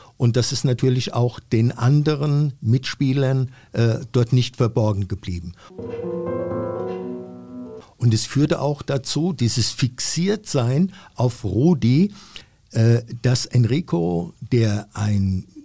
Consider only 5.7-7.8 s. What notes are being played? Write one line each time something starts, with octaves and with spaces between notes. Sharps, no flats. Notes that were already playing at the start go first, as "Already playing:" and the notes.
Already playing: F#3
A2 A#4
B4
A#4
F3
B4
A2 C5
C#5
A2 C5
B4
F#3 A#4
B2
F#3
B2
A4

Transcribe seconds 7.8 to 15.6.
Und es führte auch dazu, dieses Fixiertsein auf Rudi, äh, dass Enrico, der ein